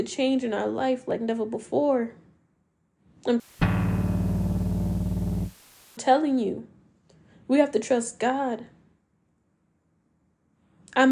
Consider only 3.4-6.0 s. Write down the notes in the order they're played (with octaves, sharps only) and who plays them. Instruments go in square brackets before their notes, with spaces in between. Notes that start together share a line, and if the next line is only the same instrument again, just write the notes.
[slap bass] A1 F#2 A2 D3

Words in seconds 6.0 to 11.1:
telling you, we have to trust God. I'm